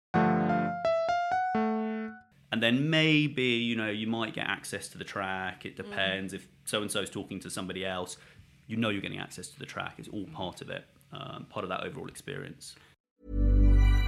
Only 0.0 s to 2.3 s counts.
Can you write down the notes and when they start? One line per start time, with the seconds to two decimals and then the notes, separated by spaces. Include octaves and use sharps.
0.14 G2 D3 F3 A3 F#5
0.49 F5
0.85 E5
1.09 F5
1.32 F#5
1.55 A3